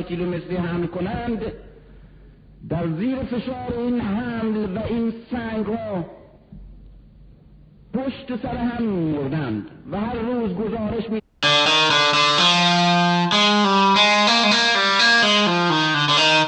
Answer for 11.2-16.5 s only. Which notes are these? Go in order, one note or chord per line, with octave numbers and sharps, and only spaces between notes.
D3
D#3
D3
D3
F3
G#3
G3
G#3
A#3
G#3
A#3
G3
A#3
G#3
F3
D#3
D3
D3
D#3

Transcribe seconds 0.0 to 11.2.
کیلومتری حمل کنند در زیر فشار این حمل و این سنگ ها پشت سر هم مردند و هر روز گزارش می